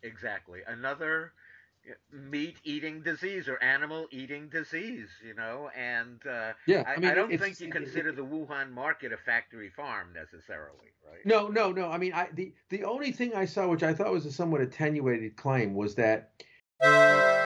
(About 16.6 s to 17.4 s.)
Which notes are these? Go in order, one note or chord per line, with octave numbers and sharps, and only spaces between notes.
D3 C5 E5
G3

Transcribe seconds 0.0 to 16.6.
Exactly. Another meat eating disease or animal eating disease, you know, and uh, yeah, I, mean, I don't think you consider the Wuhan market a factory farm necessarily, right? No, no, no. I mean, I, the the only thing I saw, which I thought was a somewhat attenuated claim, was that